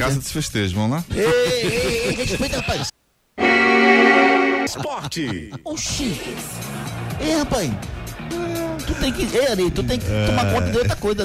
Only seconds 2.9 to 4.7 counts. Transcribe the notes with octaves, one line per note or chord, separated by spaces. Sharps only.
A#3 C#4 F#4 G4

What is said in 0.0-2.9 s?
Casa né? dos festejos, vamos lá? Ei, ei, ei, respeita, rapaz.